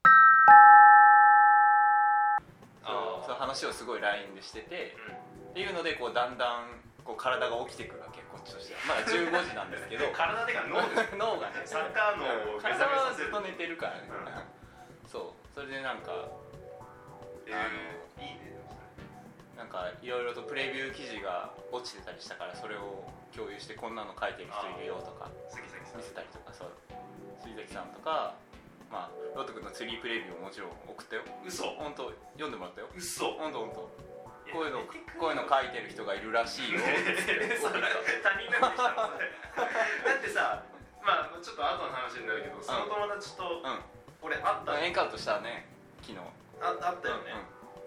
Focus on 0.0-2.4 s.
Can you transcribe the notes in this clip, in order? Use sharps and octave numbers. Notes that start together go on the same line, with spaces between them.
E6 G6 A#6
G#5 A6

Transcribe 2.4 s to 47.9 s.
そうあー。そういう話をすごい LINE でしててうん。っていうのでこうだんだんこう体が起きてくるわけこっちとしては。まだ15時なんですけど。体でか脳で脳がねサッカー脳を目覚め体はさせる。ずっと寝てるからね、そう。それでなんかえー、いいねなんかいろいろとプレビュー記事が落ちてたりしたからそれを共有してこんなの書いてる人いるよとか杉崎さん。見せたりとかそう。杉崎さんとかまあロット君のツリープレビューももちろん送ったよ。嘘。本当読んでもらったよ。嘘。本当本当。こういうのこういうの書いてる人がいるらしいよ。それ他人ができたの？それだってさまあちょっと後の話になるけどその友達とうん。俺会ったエンカウントしたね昨日。あ会ったよね、